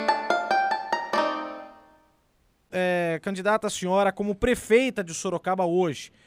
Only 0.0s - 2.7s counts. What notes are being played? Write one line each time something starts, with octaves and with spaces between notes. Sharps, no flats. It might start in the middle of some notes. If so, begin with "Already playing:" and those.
Already playing: A3 D4
A5
F5
G5
A5
A#5
A3 C4 D#4 D5